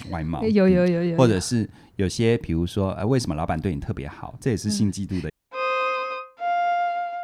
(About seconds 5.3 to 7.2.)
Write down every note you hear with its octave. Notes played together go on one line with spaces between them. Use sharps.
C5 D#6
F5